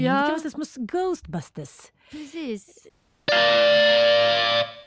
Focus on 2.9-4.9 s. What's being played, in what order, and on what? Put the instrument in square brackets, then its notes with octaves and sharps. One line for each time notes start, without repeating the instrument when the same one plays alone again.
[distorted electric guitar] D5 F5